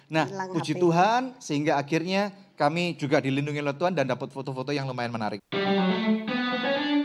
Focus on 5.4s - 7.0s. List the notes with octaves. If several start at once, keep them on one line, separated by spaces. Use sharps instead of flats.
G3
G3
F#3
A3
B3
B3
C#4
D4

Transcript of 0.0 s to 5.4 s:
Nah, hilang puji HP. Tuhan sehingga akhirnya kami juga dilindungi oleh Tuhan dan dapat foto-foto yang lumayan menarik.